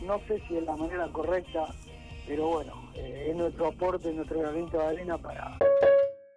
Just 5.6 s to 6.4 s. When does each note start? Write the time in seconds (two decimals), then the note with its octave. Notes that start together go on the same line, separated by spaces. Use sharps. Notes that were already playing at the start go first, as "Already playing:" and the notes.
5.61 C#5
5.83 C#5